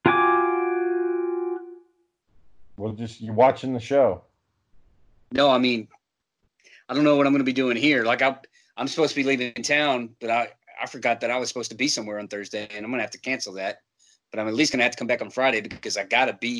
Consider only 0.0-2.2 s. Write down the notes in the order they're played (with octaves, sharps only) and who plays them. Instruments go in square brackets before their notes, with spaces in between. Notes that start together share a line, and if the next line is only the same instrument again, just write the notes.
[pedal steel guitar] F4 F#4 G5 G#5 D6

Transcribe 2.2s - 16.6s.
We'll just you watching the show. No, I mean, I don't know what I'm going to be doing here. Like I, I'm supposed to be leaving town, but I, I forgot that I was supposed to be somewhere on Thursday, and I'm going to have to cancel that. But I'm at least gonna have to come back on Friday because I gotta be